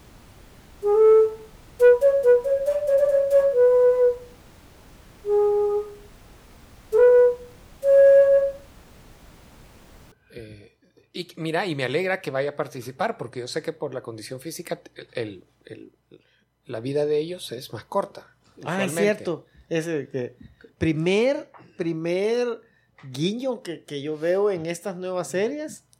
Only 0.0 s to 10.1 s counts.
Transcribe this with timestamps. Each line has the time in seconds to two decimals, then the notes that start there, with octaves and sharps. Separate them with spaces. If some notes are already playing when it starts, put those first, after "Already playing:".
0.83 G#4
0.94 A4
1.80 B4
2.02 C#5
2.23 B4
2.45 C#5
2.66 D5
2.88 C#5
2.99 D5
3.10 C#5
3.31 C#5
3.53 B4
5.25 G#4
6.93 A4
6.98 B4
7.84 C#5